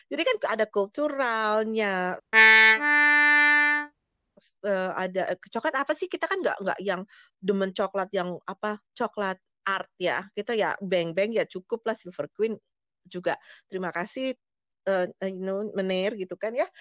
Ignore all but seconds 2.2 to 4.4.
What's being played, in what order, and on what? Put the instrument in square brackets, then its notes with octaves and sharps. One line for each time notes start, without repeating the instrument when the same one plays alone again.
[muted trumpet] A3
D4